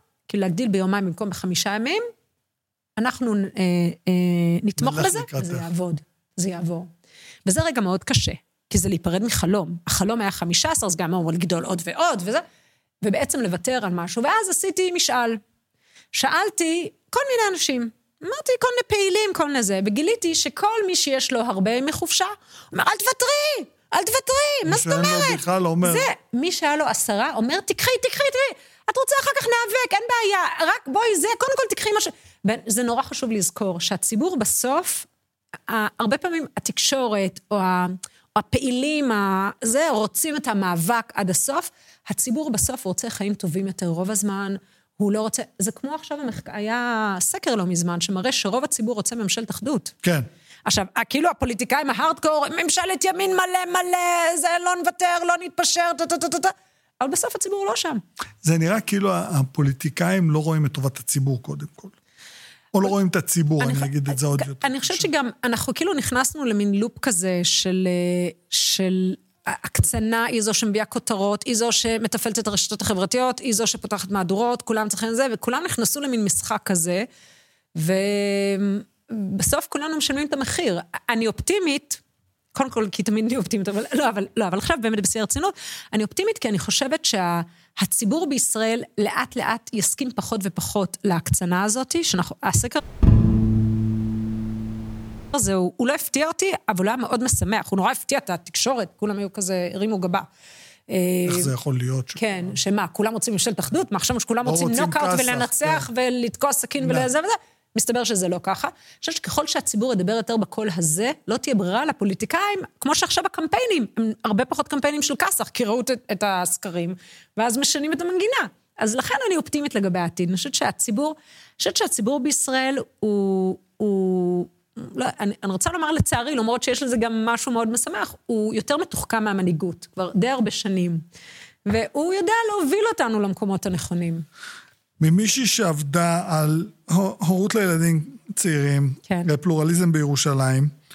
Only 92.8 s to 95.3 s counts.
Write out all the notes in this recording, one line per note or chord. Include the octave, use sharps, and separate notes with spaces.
A2 A3